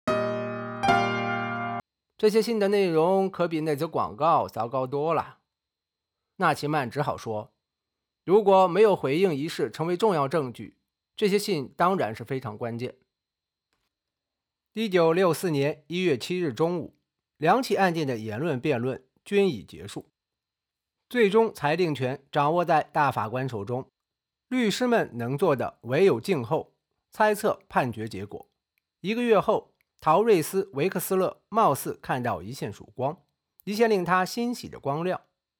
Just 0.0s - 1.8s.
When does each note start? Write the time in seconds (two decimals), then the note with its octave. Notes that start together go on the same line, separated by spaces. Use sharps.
0.07 A#2 G3 D#5
0.83 G5
0.88 A#2 G3 F5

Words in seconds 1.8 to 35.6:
：“这些信的内容可比那则广告糟糕多了。”纳奇曼只好说：“如果没有回应一事成为重要证据，这些信当然是非常关键。”一九六四年一月七日中午，两起案件的言论辩论均已结束，最终裁定权掌握在大法官手中。律师们能做的唯有静候，猜测判决结果。一个月后，陶瑞斯·维克斯勒貌似看到一线曙光，一线令他欣喜的光亮。